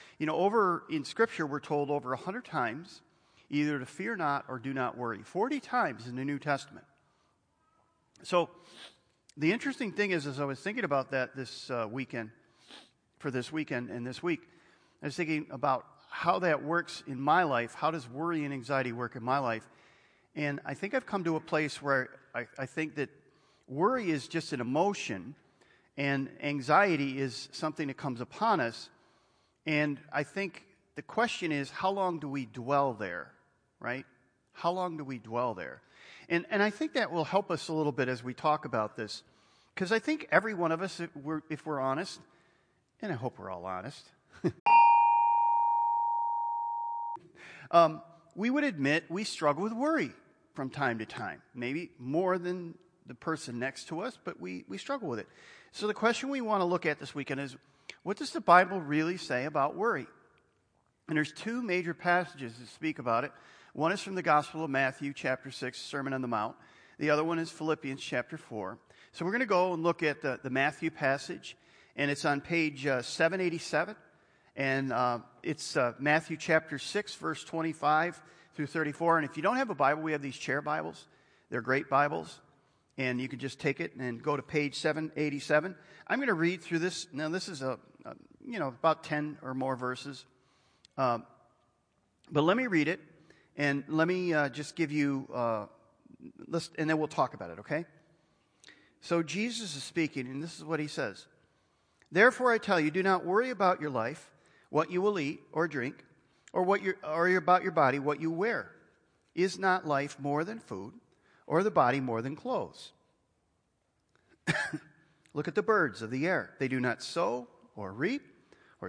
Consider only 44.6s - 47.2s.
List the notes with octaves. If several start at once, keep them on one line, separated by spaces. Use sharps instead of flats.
G#5 A#5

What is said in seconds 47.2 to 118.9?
um, we would admit we struggle with worry from time to time. Maybe more than the person next to us, but we, we struggle with it. So the question we want to look at this weekend is what does the Bible really say about worry? And there's two major passages that speak about it. One is from the Gospel of Matthew, chapter 6, Sermon on the Mount. The other one is Philippians, chapter 4. So we're going to go and look at the, the Matthew passage, and it's on page uh, 787. And uh, it's uh, Matthew chapter 6, verse 25 through 34. And if you don't have a Bible, we have these chair Bibles. They're great Bibles and you can just take it and go to page 787. I'm going to read through this. Now, this is a, a you know about 10 or more verses, uh, but let me read it and let me uh, just give you, uh, and then we'll talk about it. Okay? So Jesus is speaking, and this is what he says. Therefore, I tell you, do not worry about your life, what you will eat or drink, or what your, or about your body, what you wear. Is not life more than food? or the body more than clothes. Look at the birds of the air. They do not sow or reap or